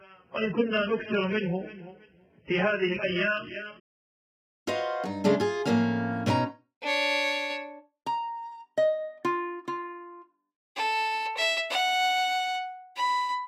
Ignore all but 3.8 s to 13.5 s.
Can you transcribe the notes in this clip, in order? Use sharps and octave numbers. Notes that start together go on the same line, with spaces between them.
F4 F#4 B4 C5 D#5 F5
G2 D#4
C#3 G#3 A3 C#4 D4
F4 G#4
F2 A2 A3 A#3 C#4 F5
B2 C#4 D#4 D5 A#5
D4 C#5
A#5
D#5
F4
F4
A4
E5
F#5
B5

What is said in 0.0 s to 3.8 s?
وإن كنا نكثر منه في هذه الأيام